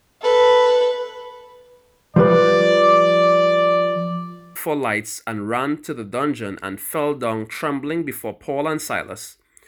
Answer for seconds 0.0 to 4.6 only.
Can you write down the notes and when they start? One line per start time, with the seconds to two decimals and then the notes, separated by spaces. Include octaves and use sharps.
0.22 A4 B4
2.16 F3 G3 B4 D5